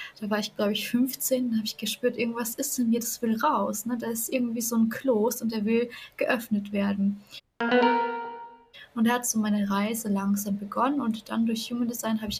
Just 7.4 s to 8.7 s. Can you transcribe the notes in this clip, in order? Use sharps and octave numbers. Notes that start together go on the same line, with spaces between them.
A#3
B3
A#4